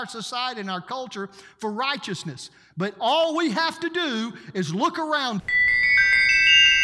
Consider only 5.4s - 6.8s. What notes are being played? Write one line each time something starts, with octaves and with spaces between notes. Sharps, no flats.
B6
C7
C#7
G6
C7
E7
F7
E7